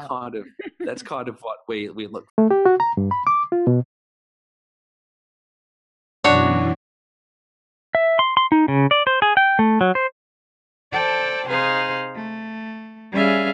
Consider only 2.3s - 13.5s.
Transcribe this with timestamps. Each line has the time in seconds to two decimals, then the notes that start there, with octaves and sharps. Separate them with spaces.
2.38 A3
2.51 G4
2.66 F#4
2.80 A#5
2.97 G2
3.11 B5
3.27 D6
3.52 F4
3.67 B2
6.24 F#2 B2 E3 D4 F#4 C#5
7.95 E5
8.19 C6
8.37 C6
8.52 D#4
8.68 C#3
8.91 D5
9.07 C5
9.22 G#4
9.37 G5
9.59 A3
9.81 F#3
9.95 C5
10.93 A4 C5 D5 G5 A5
11.50 C3 D#4 G#4 C5 F5
12.17 A3
13.14 G3 C#4 G#4 E5 F5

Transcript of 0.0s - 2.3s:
not. kind of that's kind of what we we look